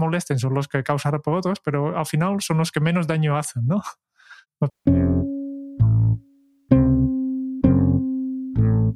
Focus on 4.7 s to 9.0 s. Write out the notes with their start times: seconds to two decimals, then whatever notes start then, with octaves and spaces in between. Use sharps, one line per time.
4.87 F1 F2 C3 C#4
5.79 A1 A2
6.71 C#2 C3 C4
7.64 F#1 F#2 C#3 C4
8.56 A1 A2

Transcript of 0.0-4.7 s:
molesten son los que causados por otros, pero al final son los que menos daño hacen, ¿no? Me